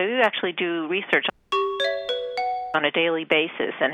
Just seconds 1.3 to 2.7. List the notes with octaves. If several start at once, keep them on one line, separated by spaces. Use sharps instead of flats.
G4 C#6
C#5 E5
B4
F#5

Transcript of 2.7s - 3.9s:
on a daily basis and